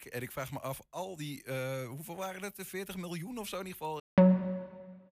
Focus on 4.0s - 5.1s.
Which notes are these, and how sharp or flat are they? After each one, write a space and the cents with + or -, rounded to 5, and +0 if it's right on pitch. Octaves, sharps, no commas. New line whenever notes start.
F#3 +0 C#5 +0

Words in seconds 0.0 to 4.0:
En ik vraag me af, al die, uh, hoeveel waren het? 40 miljoen of zo in ieder geval.